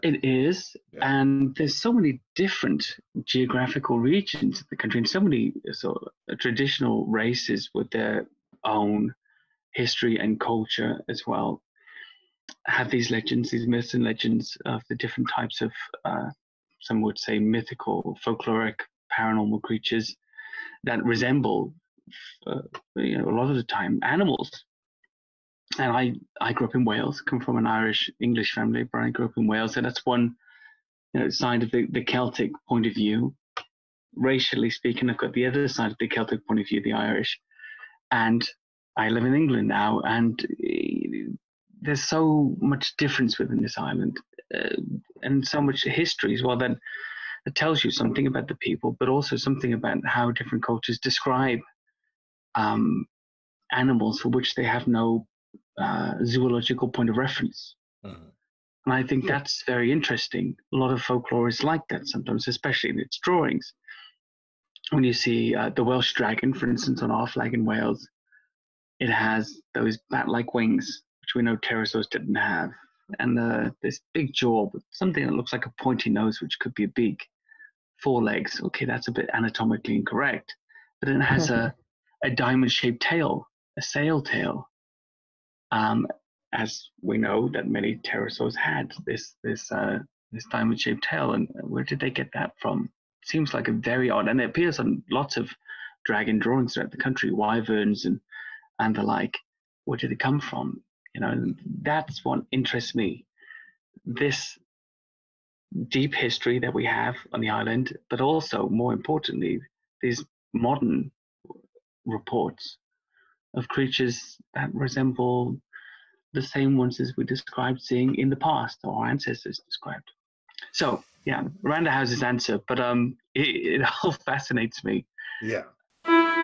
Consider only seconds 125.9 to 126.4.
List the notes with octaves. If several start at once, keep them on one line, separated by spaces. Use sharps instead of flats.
E4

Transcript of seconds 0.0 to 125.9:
it is, Yeah. and there's so many different geographical regions of the country, and so many sort of traditional races with their own history and culture as well. Have these legends, these myths and legends of the different types of, uh, some would say, mythical, folkloric, paranormal creatures that resemble, uh, you know, a lot of the time animals. And I, I grew up in Wales, come from an Irish English family, but I grew up in Wales, and that's one, you know, side of the, the Celtic point of view. Racially speaking, I've got the other side of the Celtic point of view, the Irish, and I live in England now, and uh, there's so much difference within this island, uh, and so much history as well that it tells you something about the people, but also something about how different cultures describe um, animals for which they have no uh, zoological point of reference. Mhm. And I think that's very interesting. A lot of folklore is like that sometimes, especially in its drawings. When you see uh, the Welsh dragon, for instance, on our flag in Wales, it has those bat-like wings, which we know pterosaurs didn't have, and uh, this big jaw with something that looks like a pointy nose, which could be a beak, four legs. Okay, that's a bit anatomically incorrect, but it has a, a diamond-shaped tail, a sail tail. Um, as we know that many pterosaurs had this this uh, this diamond-shaped tail, and where did they get that from? Seems like a very odd, and it appears on lots of dragon drawings throughout the country, wyverns and and the like. Where did it come from? You know, that's what interests me. This deep history that we have on the island, but also more importantly, these modern reports of creatures that resemble the same ones as we described seeing in the past or our ancestors described. So yeah, around the houses answer, but um, it, it all fascinates me. Yeah.